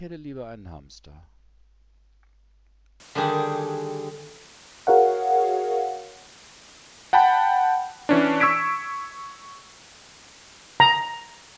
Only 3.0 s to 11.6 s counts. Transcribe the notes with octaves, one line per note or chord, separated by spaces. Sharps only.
D3 D#3 G3 D4 G4 G#4
F#4 G#4 A#4 C#5 F5 F#5
F#5 G5 A5 B5
E3 C#4 D4
C#6 E6 G#6 B6 D7
A#5